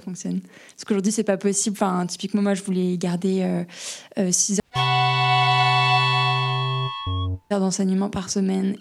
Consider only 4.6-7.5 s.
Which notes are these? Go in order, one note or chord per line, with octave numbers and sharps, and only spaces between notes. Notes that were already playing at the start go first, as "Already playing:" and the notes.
C3 F#5 A5 B5 C#6
F#2